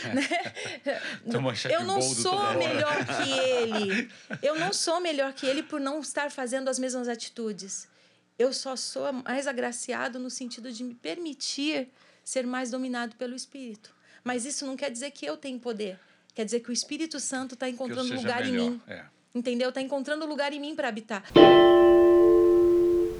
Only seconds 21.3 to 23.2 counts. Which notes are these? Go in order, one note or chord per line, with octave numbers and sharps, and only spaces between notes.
F4 A4 D5 E5 G5